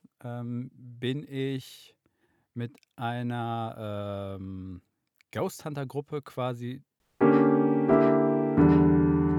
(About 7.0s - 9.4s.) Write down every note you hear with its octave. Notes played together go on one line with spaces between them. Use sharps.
D3 A#3 C#4 G4
D3 A#3 E4 G4
E2 D3 G3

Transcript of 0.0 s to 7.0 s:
ähm, bin ich mit einer ähm, Ghost Hunter Gruppe quasi